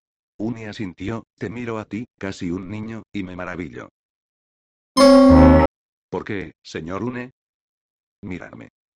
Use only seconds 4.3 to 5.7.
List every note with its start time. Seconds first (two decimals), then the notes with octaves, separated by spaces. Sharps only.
4.97 C4 C#4 C6
5.30 D#2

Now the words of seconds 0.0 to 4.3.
Uni asintió, te miro a ti, casi un niño, y me maravillo.